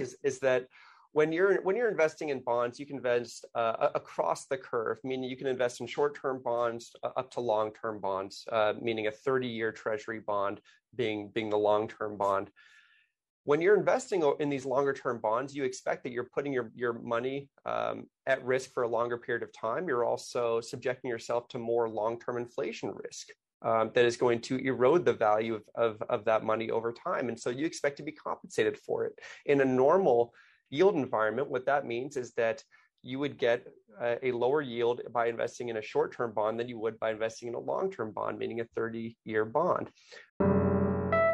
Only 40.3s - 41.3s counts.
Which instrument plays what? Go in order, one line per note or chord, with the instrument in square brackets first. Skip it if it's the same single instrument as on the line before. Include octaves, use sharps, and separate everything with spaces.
[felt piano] F#1 C3 [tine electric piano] G3
[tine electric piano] E5